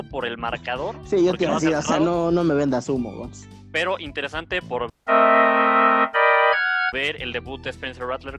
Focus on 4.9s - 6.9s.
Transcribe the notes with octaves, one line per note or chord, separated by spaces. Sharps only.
A3 C4 A#4 D#5 E5
A#4 D5 D#5 G5 B5
F#5 F6 G#6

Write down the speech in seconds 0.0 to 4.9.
por el marcador. Sí, yo te iba o sea, no, no me vendas humo. Pero interesante por